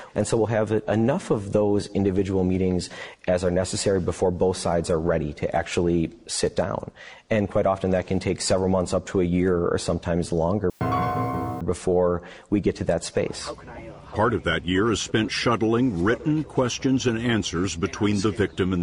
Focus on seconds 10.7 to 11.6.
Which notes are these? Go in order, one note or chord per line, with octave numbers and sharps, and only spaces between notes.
C2 C6
C#6
C2 C6
C2
C2